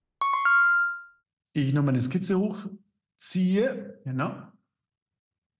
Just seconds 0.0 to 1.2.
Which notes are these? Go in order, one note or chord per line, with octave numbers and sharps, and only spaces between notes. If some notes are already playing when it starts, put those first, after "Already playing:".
C#6
C6
F6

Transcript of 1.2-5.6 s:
ich noch mal eine Skizze hochziehe, genau.